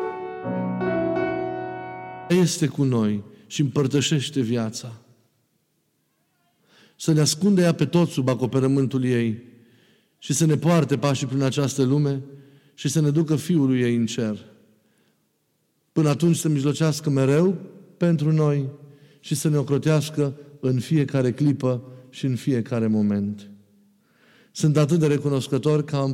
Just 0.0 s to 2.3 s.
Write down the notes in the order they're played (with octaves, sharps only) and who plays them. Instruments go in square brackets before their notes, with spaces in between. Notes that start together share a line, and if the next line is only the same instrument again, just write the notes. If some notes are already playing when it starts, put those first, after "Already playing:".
Already playing: [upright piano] F#4 A4
B2 F#3 C#4
F#4
E4
F#4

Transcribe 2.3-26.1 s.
este cu noi și împărtășește viața să ne ascunde ea pe toți sub acoperământul ei și să ne poarte pașii prin această lume și să ne ducă Fiului ei în cer. Până atunci să mijlocească mereu pentru noi și să ne ocrotească în fiecare clipă și în fiecare moment. Sunt atât de recunoscător că am